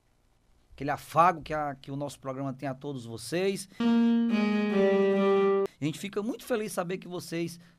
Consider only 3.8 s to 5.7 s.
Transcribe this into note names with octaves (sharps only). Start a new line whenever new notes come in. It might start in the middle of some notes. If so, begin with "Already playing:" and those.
Already playing: A#3
G#3
G3
G3